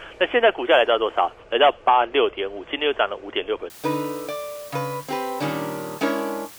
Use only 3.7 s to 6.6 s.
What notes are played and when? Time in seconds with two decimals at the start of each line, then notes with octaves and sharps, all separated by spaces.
3.84 D3 D#4 B4
4.29 D5
4.72 C#3 B4
5.08 C4 G4 B4
5.40 A#2 D#3 G3 C#4 D4
6.01 G#3 C#4 D4 E4 A#4 C#5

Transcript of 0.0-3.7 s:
那现在股价来到多少？来到八六点五，今天又涨了五点六。